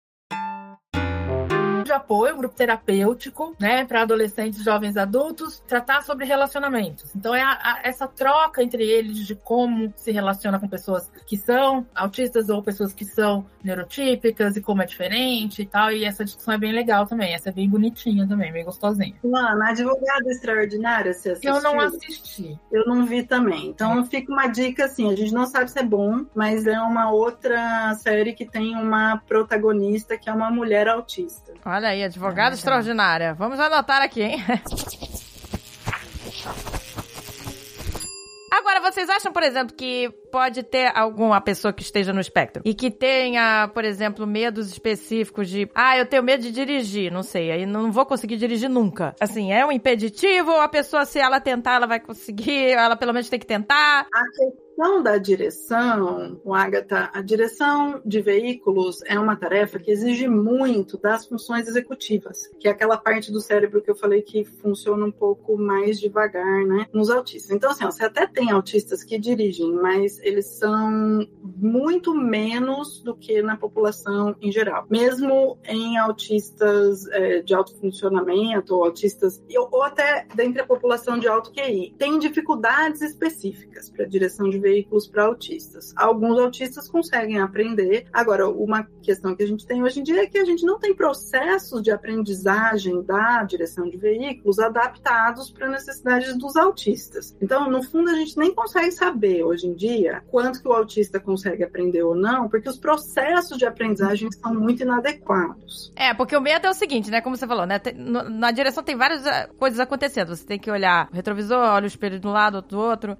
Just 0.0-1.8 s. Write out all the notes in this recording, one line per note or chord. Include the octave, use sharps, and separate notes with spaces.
G3 A5
F2 C#4 D4 B4
C3
D#3 G#3 F4 G4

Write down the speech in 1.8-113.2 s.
de apoio, um grupo terapêutico, né, para adolescentes, jovens adultos tratar sobre relacionamentos. Então é a- a- essa troca entre eles de como se relaciona com pessoas que são autistas ou pessoas que são neurotípicas e como é diferente e tal. E essa discussão é bem legal também. Essa é bem bonitinha também, bem gostosinha. Mano, Advogada Extraordinária, você assistiu? Eu não assisti. Eu não vi também. Então fica uma dica assim, a gente não sabe se é bom, mas é uma outra série que tem uma protagonista que é uma mulher autista. Olha aí, advogada extraordinária. Vamos anotar aqui, hein? Agora, vocês acham, por exemplo, que pode ter alguma pessoa que esteja no espectro e que tenha, por exemplo, medos específicos de, ah, eu tenho medo de dirigir, não sei, aí não vou conseguir dirigir nunca. Assim, é um impeditivo ou a pessoa, se ela tentar, ela vai conseguir, ela pelo menos tem que tentar? Questão da direção, o Agatha, a direção de veículos é uma tarefa que exige muito das funções executivas, que é aquela parte do cérebro que eu falei que funciona um pouco mais devagar, né, nos autistas. Então, assim, ó, você até tem autistas que dirigem, mas eles são muito menos do que na população em geral. Mesmo em autistas é, de alto funcionamento, ou autistas, ou até dentro da população de alto QI, tem dificuldades específicas para direção de veículos para autistas. Alguns autistas conseguem aprender. Agora, uma questão que a gente tem hoje em dia é que a gente não tem processos de aprendizagem da direção de veículos adaptados para necessidades dos autistas. Então, no fundo, a gente nem consegue saber hoje em dia quanto que o autista consegue aprender ou não, porque os processos de aprendizagem são muito inadequados. É, porque o medo é o seguinte, né? Como você falou, né? na direção tem várias ah, coisas acontecendo. Você tem que olhar o retrovisor, olha o espelho de um lado, do outro.